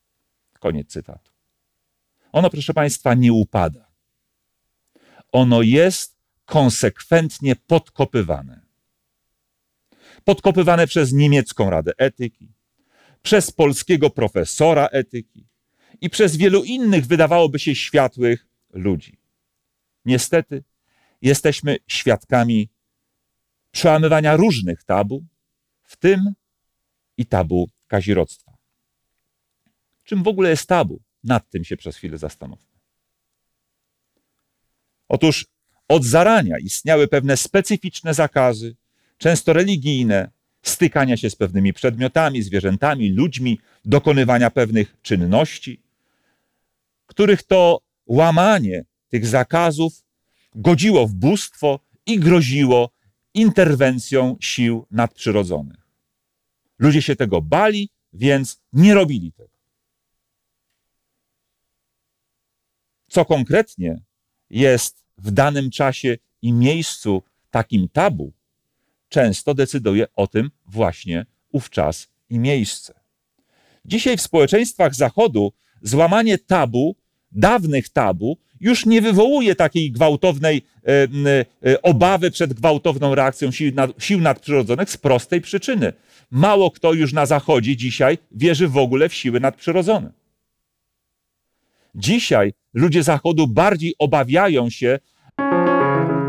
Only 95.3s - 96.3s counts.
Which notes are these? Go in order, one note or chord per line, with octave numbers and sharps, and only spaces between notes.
C#4
F3
C#4
C#3
E3
C#3